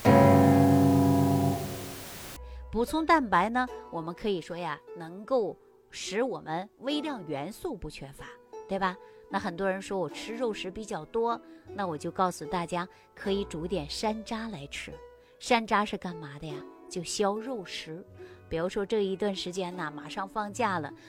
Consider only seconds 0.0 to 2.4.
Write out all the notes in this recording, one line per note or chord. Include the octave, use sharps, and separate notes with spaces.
D2 G2 C#3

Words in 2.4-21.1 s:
补充蛋白呢，我们可以说呀，能够使我们微量元素不缺乏，对吧？那很多人说我吃肉食比较多，那我就告诉大家，可以煮点山楂来吃。山楂是干嘛的呀？就消肉食。比如说这一段时间呢，马上放假了，